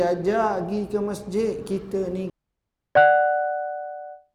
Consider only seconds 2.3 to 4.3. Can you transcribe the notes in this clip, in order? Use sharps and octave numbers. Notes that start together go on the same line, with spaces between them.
D5 F#5 F#6